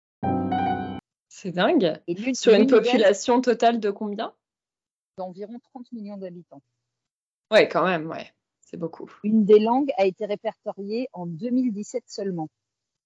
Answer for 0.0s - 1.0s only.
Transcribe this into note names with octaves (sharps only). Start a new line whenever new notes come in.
G2 F#3 C4 D#4 G5
F#5
G5
F#5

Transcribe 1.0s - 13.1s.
C'est dingue. Et sur une population totale de combien? D'environ 30 millions d'habitants. Ouais, quand même, ouais. C'est beaucoup. Une des langues a été répertoriée en 2017 seulement.